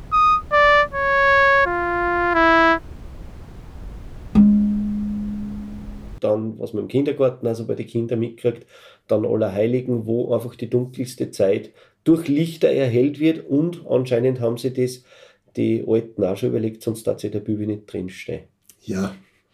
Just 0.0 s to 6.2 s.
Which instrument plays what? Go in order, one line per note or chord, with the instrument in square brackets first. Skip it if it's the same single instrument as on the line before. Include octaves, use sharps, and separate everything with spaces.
[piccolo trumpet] D#6
D5
C#5
F4
E4
[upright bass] G#3 C#4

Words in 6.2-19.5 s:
dann, was man im Kindergarten, also bei den Kindern mitkriegt, dann Allerheiligen, wo einfach die dunkelste Zeit durch Lichter erhellt wird und anscheinend haben sie das die Alten auch schon überlegt, sonst darf sie der Bibel nicht drinstehen. Ja,